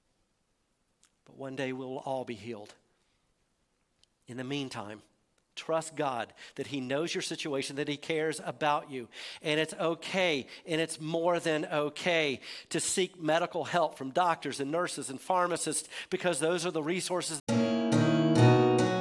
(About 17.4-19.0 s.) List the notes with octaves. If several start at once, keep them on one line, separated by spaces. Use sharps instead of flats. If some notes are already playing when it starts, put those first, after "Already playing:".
D#3 A#3 C#4 E4
D#3 A#3 C#4 E4
B2 A#3 D#4 F#4
F#3 C#4 F#4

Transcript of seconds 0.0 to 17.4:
But one day we'll all be healed. In the meantime, Trust God that He knows your situation, that He cares about you. And it's okay, and it's more than okay to seek medical help from doctors and nurses and pharmacists because those are the resources